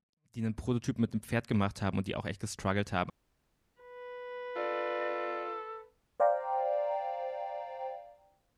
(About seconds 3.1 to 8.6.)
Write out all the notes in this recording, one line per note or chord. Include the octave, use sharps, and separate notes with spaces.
B4
F4 A4 D5
C5 D5 F5 G5 A#5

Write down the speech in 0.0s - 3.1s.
die einen Prototyp mit einem Pferd gemacht haben und die auch echt gestruggelt haben.